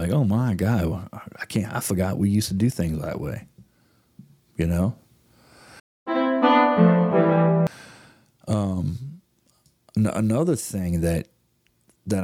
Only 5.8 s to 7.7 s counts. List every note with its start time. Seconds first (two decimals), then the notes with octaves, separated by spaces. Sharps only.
6.07 C4 E4
6.42 B3 D4
6.77 F3 A3
7.11 E3 G3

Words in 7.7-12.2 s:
Um, another thing that that